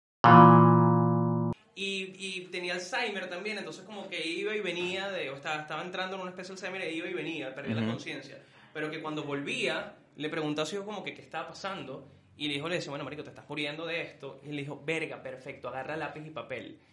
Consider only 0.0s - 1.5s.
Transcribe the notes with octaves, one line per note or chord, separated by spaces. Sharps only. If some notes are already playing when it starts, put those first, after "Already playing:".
A#2 E3